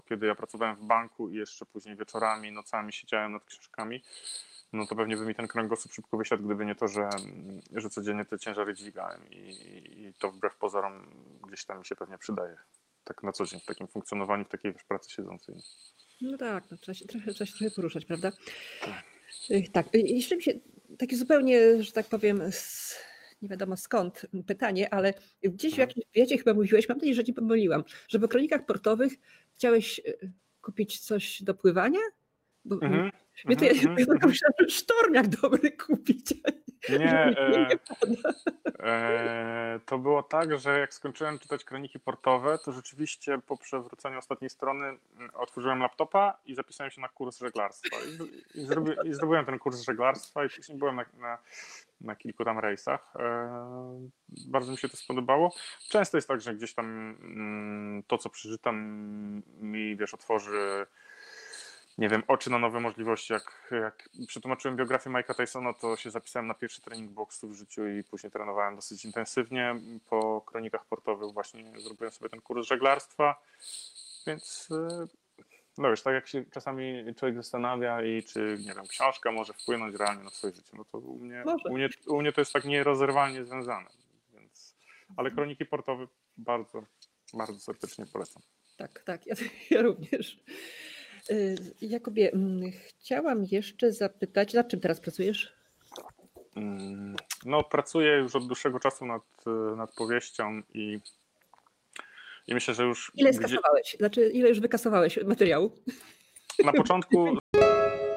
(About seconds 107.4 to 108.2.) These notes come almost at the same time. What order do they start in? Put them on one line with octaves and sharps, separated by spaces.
G#4 C#5 E5